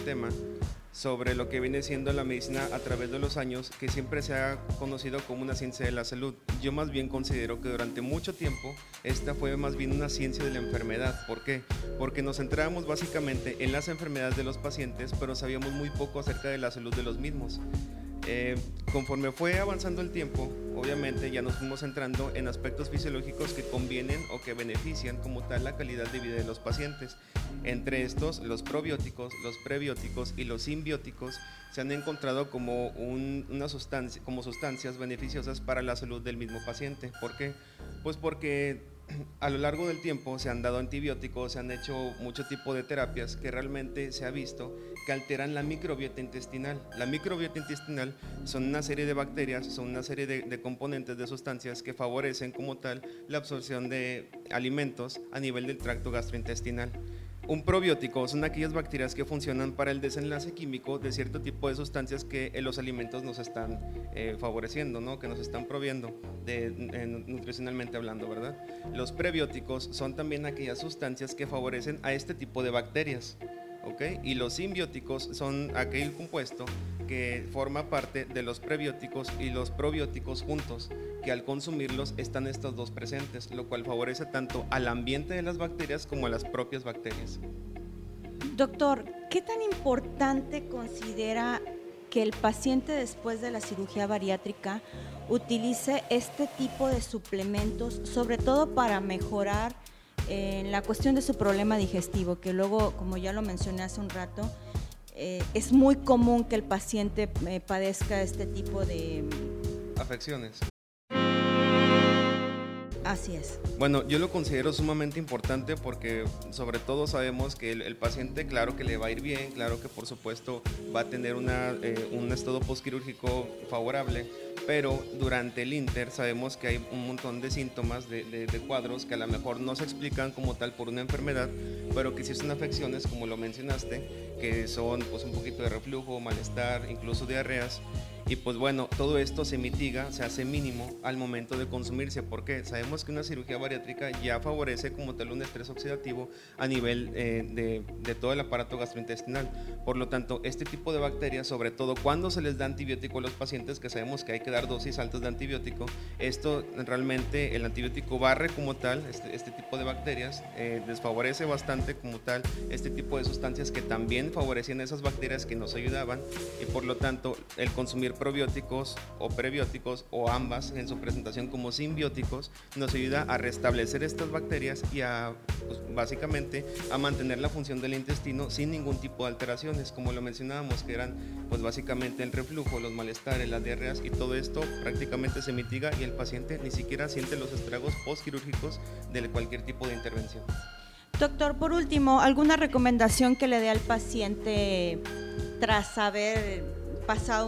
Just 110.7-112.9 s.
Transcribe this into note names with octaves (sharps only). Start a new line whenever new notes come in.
G#2 F3 A#3 C4